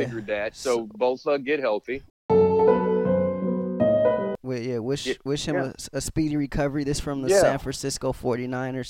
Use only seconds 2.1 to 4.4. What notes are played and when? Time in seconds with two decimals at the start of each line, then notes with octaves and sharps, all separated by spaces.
2.30 F#2 A4
2.59 A4
2.67 F#3 B3 B4
3.05 F#2 C5
3.42 F#3
3.47 B3
3.80 A2 D#5
4.05 B4
4.18 G3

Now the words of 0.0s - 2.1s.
figured that. So Bosa get healthy.